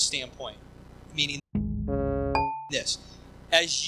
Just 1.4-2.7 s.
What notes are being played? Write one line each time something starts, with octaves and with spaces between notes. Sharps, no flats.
D1 G#1 G#3
C#3
A5